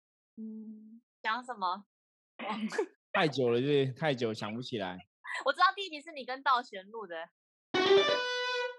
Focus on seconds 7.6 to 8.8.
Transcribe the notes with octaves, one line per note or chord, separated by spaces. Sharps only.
F#4
G4
D5
B4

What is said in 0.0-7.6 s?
嗯，讲什么？太久了，就是太久想不起来。我知道第一集是你跟道玄录的。